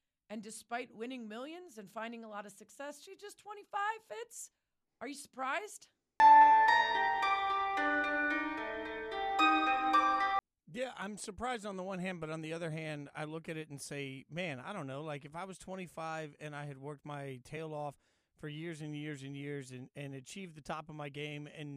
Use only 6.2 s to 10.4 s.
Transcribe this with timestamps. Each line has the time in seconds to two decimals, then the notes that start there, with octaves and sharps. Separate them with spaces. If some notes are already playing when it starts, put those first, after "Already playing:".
Already playing: D4 A5
6.41 A3
6.67 A3 A#5
6.95 G4
7.22 G4 D6
7.50 G4
7.77 D4
8.04 D4
8.30 D#4
8.57 A3
8.85 A3
9.12 G4
9.39 D#4 D#6
9.66 C4
9.93 C4 D6
10.20 G4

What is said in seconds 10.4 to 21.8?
Yeah, I'm surprised on the one hand, but on the other hand, I look at it and say, man, I don't know. Like if I was 25 and I had worked my tail off for years and years and years and, and achieved the top of my game and